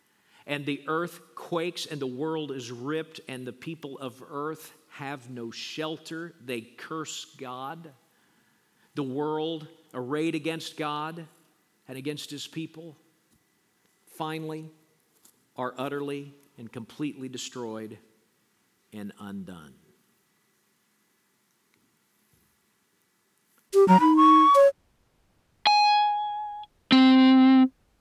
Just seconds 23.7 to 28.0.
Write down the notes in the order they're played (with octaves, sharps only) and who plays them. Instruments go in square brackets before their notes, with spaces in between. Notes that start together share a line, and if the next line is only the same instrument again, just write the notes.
[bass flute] G4
[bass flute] F#3 [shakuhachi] A#5
[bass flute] D#4 [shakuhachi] B5
[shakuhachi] C#6
[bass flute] C#5
[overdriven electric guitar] G#5
C4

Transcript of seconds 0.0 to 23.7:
And the earth quakes, and the world is ripped, and the people of earth have no shelter. They curse God. The world, arrayed against God and against his people, finally are utterly and completely destroyed and undone.